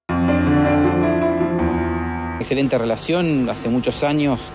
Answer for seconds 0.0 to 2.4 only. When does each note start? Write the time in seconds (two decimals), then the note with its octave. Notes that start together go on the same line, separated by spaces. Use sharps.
0.09 F2
0.28 D4
0.46 D3
0.65 D4
0.84 F3
1.03 E4
1.21 E4
1.40 F3
1.59 E2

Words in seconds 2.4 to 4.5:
excelente relación, hace muchos años